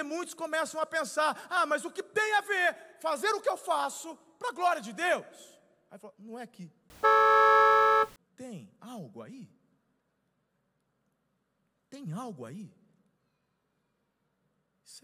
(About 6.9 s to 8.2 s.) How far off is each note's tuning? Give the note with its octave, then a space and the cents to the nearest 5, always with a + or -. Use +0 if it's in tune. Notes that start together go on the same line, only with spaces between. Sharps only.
A4 -10 C#5 +0 D6 +20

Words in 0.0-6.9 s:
muitos começam a pensar: ah, mas o que tem a ver fazer o que eu faço para a glória de Deus. Aí falou: não é que